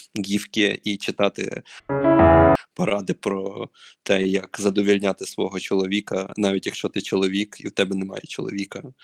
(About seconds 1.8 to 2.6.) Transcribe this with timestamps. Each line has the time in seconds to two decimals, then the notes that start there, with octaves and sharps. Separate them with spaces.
1.89 C#3
2.04 E4
2.19 E2
2.33 C#3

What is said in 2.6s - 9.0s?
поради про те, як задовільняти свого чоловіка, навіть якщо ти чоловік і в тебе немає чоловіка,